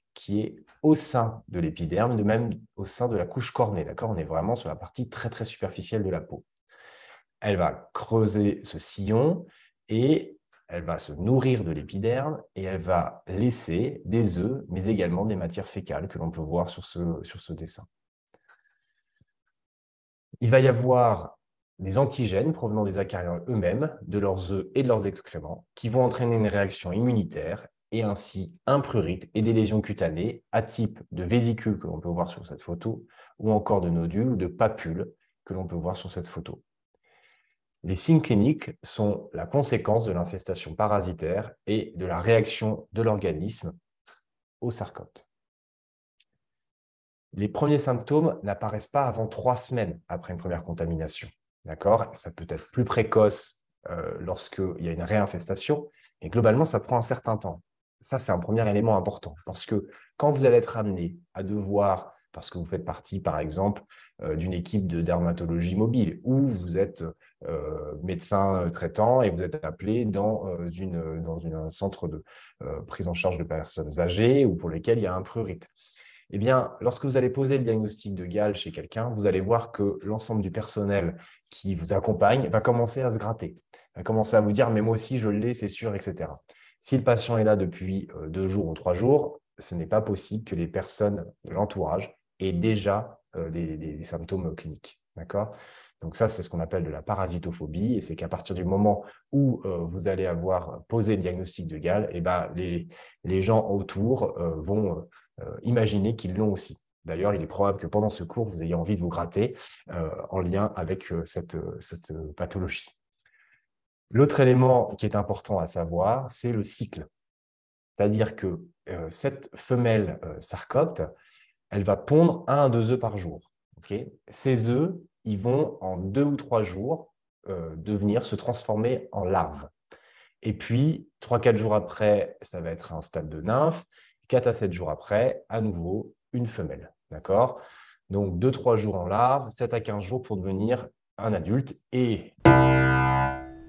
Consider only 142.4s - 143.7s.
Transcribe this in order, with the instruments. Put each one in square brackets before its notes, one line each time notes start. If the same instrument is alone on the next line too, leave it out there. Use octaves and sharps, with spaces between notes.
[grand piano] C2